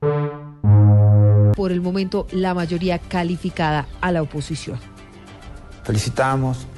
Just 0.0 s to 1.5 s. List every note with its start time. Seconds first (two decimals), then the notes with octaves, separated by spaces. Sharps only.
0.02 D3
0.64 G#2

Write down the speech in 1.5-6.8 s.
por el momento la mayoría calificada a la oposición. Felicitamos